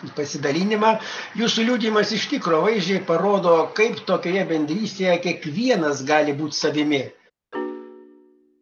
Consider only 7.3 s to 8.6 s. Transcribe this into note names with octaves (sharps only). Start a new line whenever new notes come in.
A#3 D4 F#4 G#4 B4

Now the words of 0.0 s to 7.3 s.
pasidalinimą. Jūsų liūdimas iš tikro vaizdžiai parodo, kaip tokioje bendrystėje kiekvienas gali būti savimi,